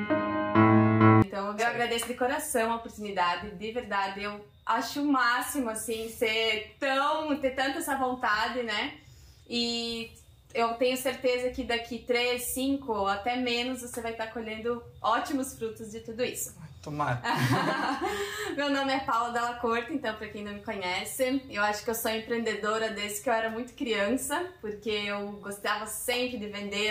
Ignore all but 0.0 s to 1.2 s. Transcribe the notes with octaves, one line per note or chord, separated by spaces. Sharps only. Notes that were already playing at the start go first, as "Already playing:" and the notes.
Already playing: G#3
D#4
A2
A2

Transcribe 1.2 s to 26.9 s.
Então eu agradeço de coração a oportunidade, de verdade. Eu acho o máximo, assim, ser tão. ter tanta essa vontade, né? E eu tenho certeza que daqui 3, 5 ou até menos você vai estar colhendo ótimos frutos de tudo isso. Tomara. Meu nome é Paula Della Corte, então para quem não me conhece, eu acho que eu sou empreendedora desde que eu era muito criança, porque eu gostava sempre de vender,